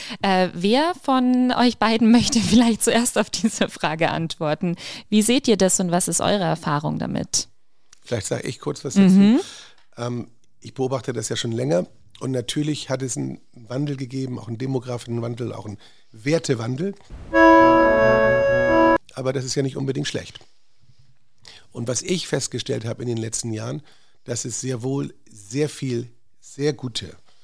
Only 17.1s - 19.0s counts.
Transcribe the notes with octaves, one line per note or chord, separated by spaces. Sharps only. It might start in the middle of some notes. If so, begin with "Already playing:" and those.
E4 C#5
B2
A3
B2
B2
B2
E4